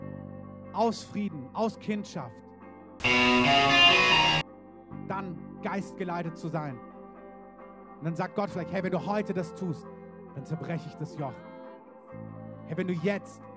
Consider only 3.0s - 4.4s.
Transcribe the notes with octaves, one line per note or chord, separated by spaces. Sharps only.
B2
C#3
F4
F#3 B4
D#2 A#5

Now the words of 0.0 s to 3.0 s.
aus Frieden, aus Kindschaft,